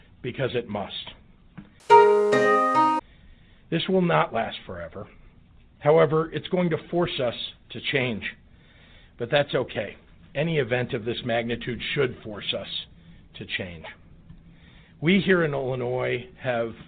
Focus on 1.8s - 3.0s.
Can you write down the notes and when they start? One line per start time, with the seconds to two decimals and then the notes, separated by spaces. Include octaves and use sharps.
1.90 G#3 A#4
2.32 C4 D#5
2.75 D#4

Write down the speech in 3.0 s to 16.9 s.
This will not last forever. However, it's going to force us to change. But that's okay. Any event of this magnitude should force us to change. We here in Illinois have